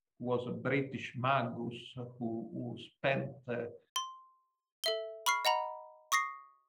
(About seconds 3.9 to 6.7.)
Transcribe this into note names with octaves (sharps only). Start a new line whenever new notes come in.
C6
A4 E5 G7
B5 C#6 F6 C7
D#5 F#5 A#5 B5
C#6 D#6 A#6 C7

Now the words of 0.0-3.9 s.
who was a British magus who, who spent uh,